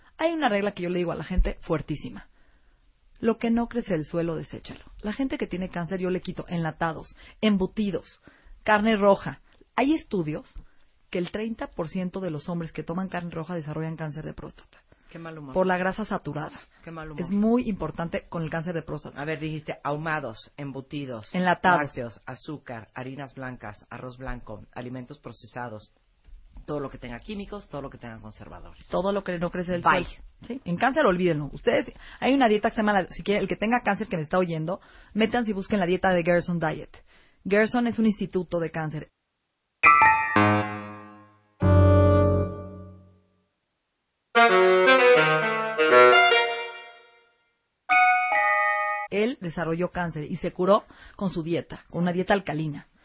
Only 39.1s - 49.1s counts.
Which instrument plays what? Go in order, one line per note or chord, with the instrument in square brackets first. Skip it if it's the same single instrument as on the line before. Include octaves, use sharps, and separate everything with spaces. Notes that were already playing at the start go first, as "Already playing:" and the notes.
[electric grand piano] D6 E6 B6 C7 D7 D#7
A5 A#6
G#2
[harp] F#1 [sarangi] D4
[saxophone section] A#3
F#3
C4
B3
D#3
A3
D#3
B2
F5
A#4
[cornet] F#5 [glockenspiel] D#6 C#7 D#7
[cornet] D#5 [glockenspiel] G#5 B6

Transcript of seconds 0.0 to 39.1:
Hay una regla que yo le digo a la gente fuertísima. Lo que no crece del suelo, deséchalo. La gente que tiene cáncer yo le quito enlatados, embutidos, carne roja. Hay estudios que el 30% de los hombres que toman carne roja desarrollan cáncer de próstata Qué mal humor. por la grasa saturada. Qué mal humor. Es muy importante con el cáncer de próstata. A ver, dijiste ahumados, embutidos, Enlatados. lácteos, azúcar, harinas blancas, arroz blanco, alimentos procesados, Todo lo que tenga químicos, todo lo que tenga conservadores. todo lo que no crece del suelo. ¿Sí? En cáncer, olvídenlo. Ustedes, hay una dieta que se llama, la- si quiere, el que tenga cáncer que me está oyendo, métanse y busquen la dieta de Gerson Diet. Gerson es un instituto de cáncer.